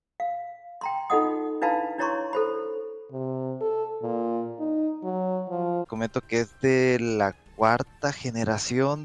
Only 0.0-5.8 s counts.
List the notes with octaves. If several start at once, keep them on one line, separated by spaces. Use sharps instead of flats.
F5
G5 A#5 C6
D#4 F4 A4 D#5 F#5 D#6
D4 E4 B4 F5 A5 B5
D4 E4 C#5 A#5 C6 C#6
A4 C5 B5
C3
A4
A#2
D#4
F#3
F3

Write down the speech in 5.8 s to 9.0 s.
comento que es de la cuarta generación